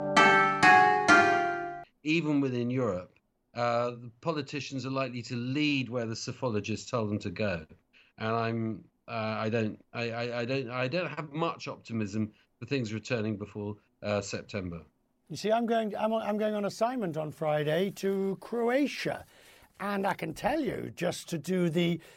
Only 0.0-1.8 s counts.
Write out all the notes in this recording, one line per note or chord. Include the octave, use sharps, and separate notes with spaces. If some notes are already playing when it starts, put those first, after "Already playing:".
Already playing: D3 G3
G4 A4
F#4 G#4
F4 G4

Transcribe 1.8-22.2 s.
even within Europe, uh, politicians are likely to lead where the psephologists tell them to go. And I'm, uh, I don't, I, I, I don't, I don't have much optimism for things returning before uh, September. You see, I'm going. I'm, I'm going on assignment on Friday to Croatia, and I can tell you, just to do the